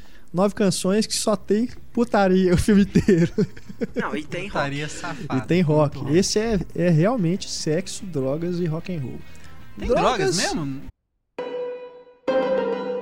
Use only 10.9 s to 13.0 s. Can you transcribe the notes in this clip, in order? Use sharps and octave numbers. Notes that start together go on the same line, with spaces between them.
B4
G3 C4 D#4 C5
B4
A#4
B4